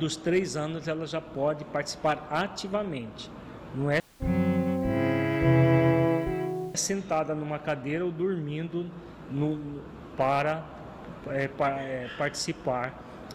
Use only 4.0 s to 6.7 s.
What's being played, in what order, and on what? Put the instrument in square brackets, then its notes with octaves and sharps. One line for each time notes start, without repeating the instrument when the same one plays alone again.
[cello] F#2 F#3 [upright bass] D3 F3 [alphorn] C4
[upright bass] G#2 [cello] C#3 E4
[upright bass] F2 C3 [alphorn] E3
[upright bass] E3 [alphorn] F#4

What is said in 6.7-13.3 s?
sentada numa cadeira ou dormindo no, para, é, para é, participar